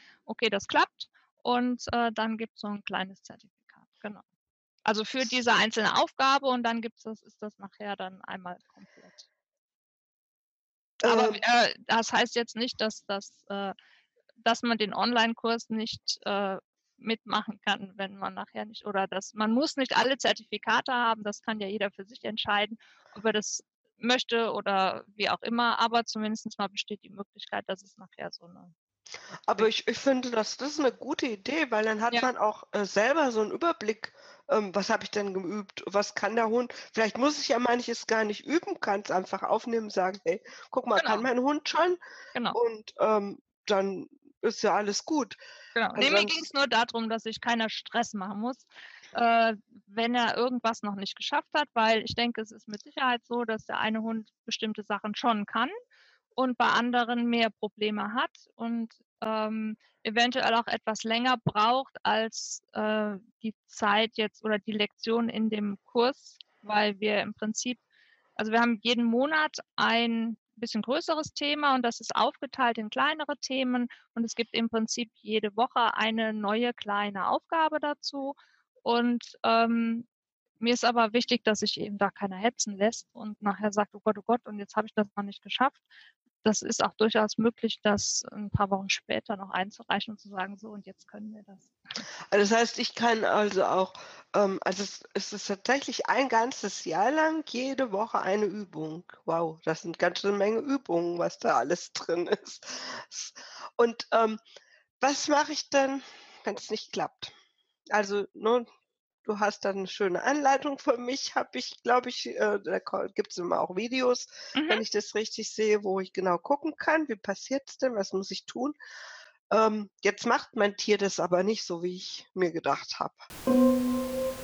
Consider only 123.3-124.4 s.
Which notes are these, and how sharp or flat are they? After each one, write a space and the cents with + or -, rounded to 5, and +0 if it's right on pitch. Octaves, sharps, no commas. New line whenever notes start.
B3 +15 C5 +0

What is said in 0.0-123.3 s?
okay, das klappt und äh, dann gibt es so ein kleines Zertifikat. Genau. Also für diese einzelne Aufgabe und dann gibt es ist das nachher dann einmal komplett. Aber ähm, äh, das heißt jetzt nicht, dass das, äh, dass man den Online-Kurs nicht äh, mitmachen kann, wenn man nachher nicht, oder das, man muss nicht alle Zertifikate haben, das kann ja jeder für sich entscheiden, ob er das möchte oder wie auch immer, aber zumindest mal besteht die Möglichkeit, dass es nachher so eine aber ich, ich finde, das, das ist eine gute Idee, weil dann hat ja. man auch äh, selber so einen Überblick, ähm, was habe ich denn geübt, was kann der Hund. Vielleicht muss ich ja manches gar nicht üben, kann es einfach aufnehmen, sagen, hey, guck mal, genau. kann mein Hund schon? Genau. Und ähm, dann ist ja alles gut. Genau. Nee, mir ging es nur darum, dass sich keiner Stress machen muss, äh, wenn er irgendwas noch nicht geschafft hat, weil ich denke, es ist mit Sicherheit so, dass der eine Hund bestimmte Sachen schon kann und bei anderen mehr Probleme hat und ähm, eventuell auch etwas länger braucht als äh, die Zeit jetzt oder die Lektion in dem Kurs, weil wir im Prinzip, also wir haben jeden Monat ein bisschen größeres Thema und das ist aufgeteilt in kleinere Themen. Und es gibt im Prinzip jede Woche eine neue kleine Aufgabe dazu. Und ähm, mir ist aber wichtig, dass sich eben da keiner hetzen lässt und nachher sagt, oh Gott, oh Gott, und jetzt habe ich das noch nicht geschafft, das ist auch durchaus möglich, das ein paar Wochen später noch einzureichen und zu sagen, so und jetzt können wir das. Also das heißt, ich kann also auch, ähm, also es, es ist tatsächlich ein ganzes Jahr lang jede Woche eine Übung. Wow, das sind ganz schön Menge Übungen, was da alles drin ist. Und ähm, was mache ich denn, wenn es nicht klappt? Also nur Du hast dann eine schöne Anleitung von mich, habe ich, glaube ich, äh, da gibt es immer auch Videos, mhm. wenn ich das richtig sehe, wo ich genau gucken kann, wie passiert es denn, was muss ich tun. Ähm, jetzt macht mein Tier das aber nicht so, wie ich mir gedacht habe.